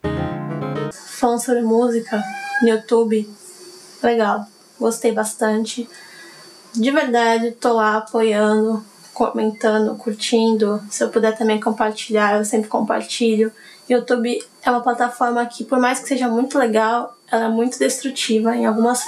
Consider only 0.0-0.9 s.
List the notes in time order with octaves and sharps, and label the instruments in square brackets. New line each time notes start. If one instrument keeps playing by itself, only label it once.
[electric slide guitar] E2 C#3 G#4 [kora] G#3 [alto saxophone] D#4
[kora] F3 C4
[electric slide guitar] D3 G#3
[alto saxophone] E3
[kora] C#3 [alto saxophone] C4
[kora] D#4 A#4 [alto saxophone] A4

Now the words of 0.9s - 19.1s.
falando sobre música no YouTube, legal, gostei bastante. De verdade, tô lá apoiando, comentando, curtindo. Se eu puder também compartilhar, eu sempre compartilho. YouTube é uma plataforma que, por mais que seja muito legal, ela é muito destrutiva em algumas